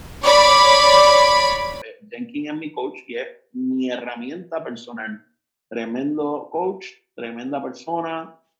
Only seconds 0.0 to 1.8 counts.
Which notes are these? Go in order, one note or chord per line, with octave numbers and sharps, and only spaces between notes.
C#5 D5 B5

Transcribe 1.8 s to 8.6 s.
Eh, Jenkins es mi coach y es mi herramienta personal. Tremendo coach, tremenda persona,